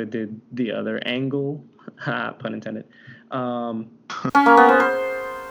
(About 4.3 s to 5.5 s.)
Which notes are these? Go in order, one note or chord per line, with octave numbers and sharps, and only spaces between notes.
C#4
A#3
B3
C5
C5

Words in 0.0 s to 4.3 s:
have did the other angle, pun intended. Um,